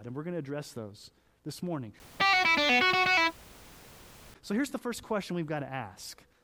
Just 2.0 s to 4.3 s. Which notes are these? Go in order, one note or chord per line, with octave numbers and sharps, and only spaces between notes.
G4
F#4
E4
D4
B3
F#4
F#4
F#4
E4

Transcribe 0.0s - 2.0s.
And we're going to address those this morning.